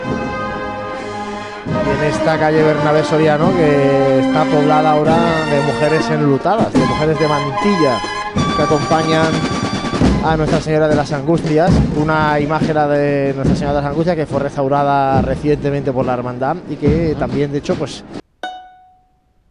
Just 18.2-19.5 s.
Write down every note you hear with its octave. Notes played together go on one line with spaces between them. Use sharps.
F#5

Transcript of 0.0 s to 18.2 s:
Esta calle Bernabé Soriano que está poblada ahora de mujeres enlutadas, de mujeres de mantilla que acompañan a Nuestra Señora de las Angustias, una imagen de Nuestra Señora de las Angustias que fue restaurada recientemente por la hermandad y que también de hecho pues